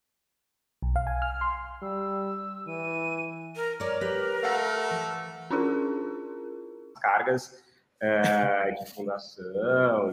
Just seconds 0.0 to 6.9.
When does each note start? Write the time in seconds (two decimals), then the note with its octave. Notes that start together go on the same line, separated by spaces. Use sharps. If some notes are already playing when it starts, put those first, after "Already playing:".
0.82 B1
0.96 F5
1.07 G#5
1.22 F6
1.41 C6
1.82 G3 E6
2.67 E3 D#7
3.56 A#4
3.80 A#4 C#5 D5
4.01 G4 B4
4.43 A3 F5 F#5
4.91 E3
5.51 C#4 D4 E4 F4 G#4 A#4